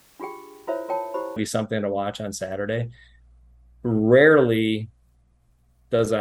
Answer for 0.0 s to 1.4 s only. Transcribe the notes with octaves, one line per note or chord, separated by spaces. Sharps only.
D4 F4 G4 G#4 G5
E4 F4 A#4 C5 C#5 E5
F4 A#4 C#5 G5 A5
E4 G4 C5 B5